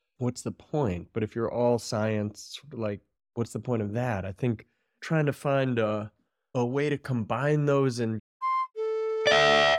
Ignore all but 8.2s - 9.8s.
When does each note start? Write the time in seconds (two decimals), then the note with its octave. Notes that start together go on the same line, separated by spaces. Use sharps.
8.41 C6
8.75 A4
9.27 D5 E5